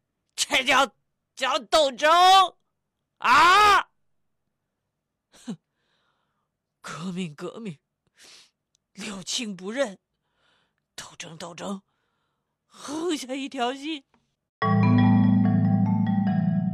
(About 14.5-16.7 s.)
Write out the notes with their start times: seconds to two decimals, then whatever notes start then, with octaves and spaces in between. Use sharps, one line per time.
14.62 A2 E3 G3
14.83 B3
14.98 G3
15.03 A3
15.24 G3
15.44 A2 E3 F#3
15.65 G3
15.86 A3
16.07 G3
16.27 C3 E3 F#3